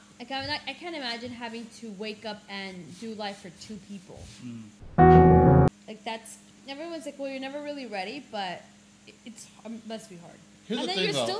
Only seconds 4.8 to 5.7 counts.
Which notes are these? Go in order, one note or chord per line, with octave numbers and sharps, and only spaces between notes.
E2 F#4
F1
F1
C#3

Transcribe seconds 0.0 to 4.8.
Like I'm not, I can't imagine having to wake up and do life for two people. Mm.